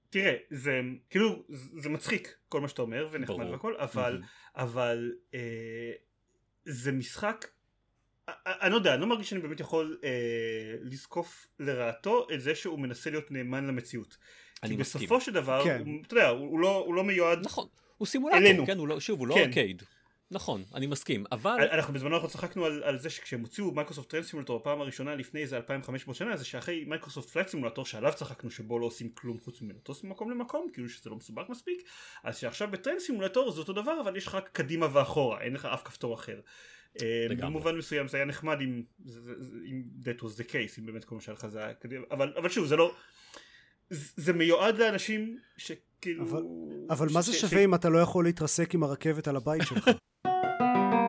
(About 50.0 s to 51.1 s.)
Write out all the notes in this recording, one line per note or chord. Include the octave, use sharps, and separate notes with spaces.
F#4
F5
B3
G3
A#3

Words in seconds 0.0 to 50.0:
תראה זה כאילו זה מצחיק כל מה שאתה אומר ונחמד והכל אבל אבל אה, זה משחק אני לא יודע, אני לא מרגיש שאני באמת יכול אה, לזקוף לרעתו את זה שהוא מנסה להיות נאמן למציאות. כי מסכים. בסופו של דבר, כן. הוא, אתה יודע, הוא, הוא, לא, הוא לא מיועד נכון, הוא סימולטור, אלינו. כן, הוא לא, שוב, הוא לא כן. ארקייד. נכון, אני מסכים, אבל... אנחנו בזמנו אנחנו צחקנו על, על זה שכשהם הוציאו Microsoft Train Simulator בפעם הראשונה לפני איזה 2500 שנה, זה שאחרי Microsoft Flight Simulator שעליו צחקנו שבו לא עושים כלום חוץ מלטוס ממקום למקום, כאילו שזה לא מסובך מספיק, אז שעכשיו בטרנד סימולטור זה אותו דבר, אבל יש לך רק קדימה ואחורה, אין לך אף כפתור אחר. אה, במובן מסוים זה היה נחמד אם, אם that was the case, אם באמת כל מה שהיה לך זה היה קדימה, אבל, אבל שוב זה לא... זה מיועד לאנשים שכאילו... אבל, אבל מה זה שווה אם אתה לא יכול להתרסק עם הרכבת על הבית שלך?